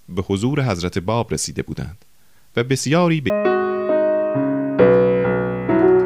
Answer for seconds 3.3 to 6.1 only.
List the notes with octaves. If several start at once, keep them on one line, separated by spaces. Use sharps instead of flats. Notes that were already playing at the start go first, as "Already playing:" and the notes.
Already playing: G#3 D#5
F#4
D#4
C#3
B1 B4
B1
F#3 E4
F#4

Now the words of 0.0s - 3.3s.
به حضور حضرت باب رسیده بودند و بسیاری به